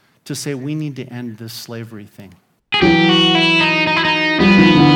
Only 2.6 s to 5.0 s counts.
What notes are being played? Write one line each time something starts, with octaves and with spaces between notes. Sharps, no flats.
G#4
E3 F#3 G4
F#4
E4
D#4
D#4
E4
D#4
F3 G3 B3
D#3 F3
D3 E3